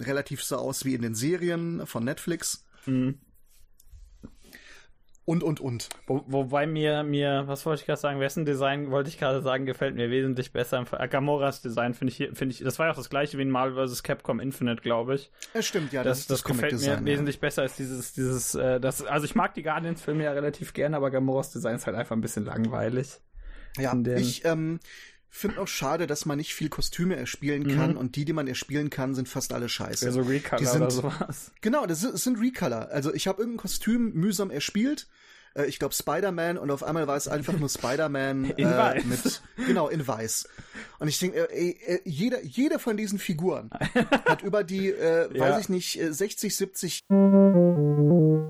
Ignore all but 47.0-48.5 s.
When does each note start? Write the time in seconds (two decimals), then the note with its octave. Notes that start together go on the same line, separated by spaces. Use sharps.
47.10 G3
47.32 G3
47.54 F3
47.76 D3
47.97 D3
48.10 F3
48.19 D#3